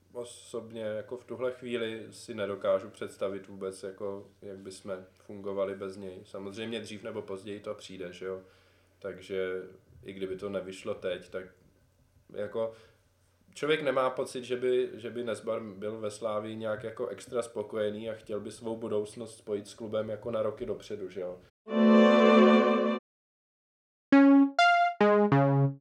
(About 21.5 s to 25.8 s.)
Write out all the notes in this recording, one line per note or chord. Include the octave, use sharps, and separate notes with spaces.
A3 B3 F#4 C5 D5
C#4
F5
G#3
C#3